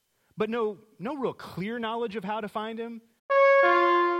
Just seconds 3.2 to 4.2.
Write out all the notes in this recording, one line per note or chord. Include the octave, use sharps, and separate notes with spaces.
C#5
F4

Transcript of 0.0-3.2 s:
but no, no real clear knowledge of how to find him